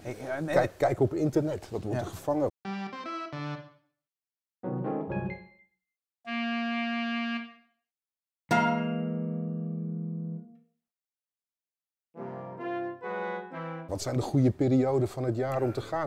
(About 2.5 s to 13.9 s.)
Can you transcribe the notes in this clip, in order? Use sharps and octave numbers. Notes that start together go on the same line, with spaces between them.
G3
C4
E4
D3
C3 D#3 F3 F#3 B3
D#3 F3 G#3 A3 C4 C#4
G1 C2 F3 F#3 G#3 G#5
C7
A#3
E3 G#3 A#3 F5
G2 C3 F3 G3 A#3
G2 C3 C4 F4
F3 F#3 G#3 F#4 G#4 B4
E3 C4 E4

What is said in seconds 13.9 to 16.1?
Wat zijn de goede perioden van het jaar om te gaan?